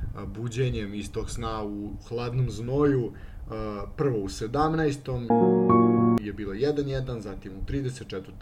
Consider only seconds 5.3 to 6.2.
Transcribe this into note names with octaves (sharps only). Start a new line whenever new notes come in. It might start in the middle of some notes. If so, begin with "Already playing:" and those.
Already playing: A#2 A#3 G#5
F#3
A#2 C#6
A#2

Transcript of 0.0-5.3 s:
buđenjem iz tog sna u hladnom znoju. Prvo u 17.